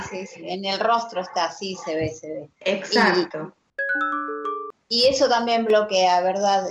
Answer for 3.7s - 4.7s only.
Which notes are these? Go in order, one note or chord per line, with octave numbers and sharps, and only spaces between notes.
C#5 G#6
F#6
D4
E6
D4 D6
A4
G#4 D6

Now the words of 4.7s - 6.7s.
Y, eso también bloquea, ¿verdad?